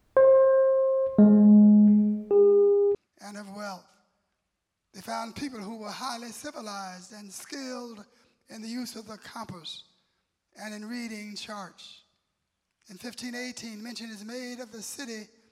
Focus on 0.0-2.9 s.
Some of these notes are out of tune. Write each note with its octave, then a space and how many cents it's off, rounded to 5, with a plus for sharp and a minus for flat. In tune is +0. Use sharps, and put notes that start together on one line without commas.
C5 +25
G#3 +15
G#4 -45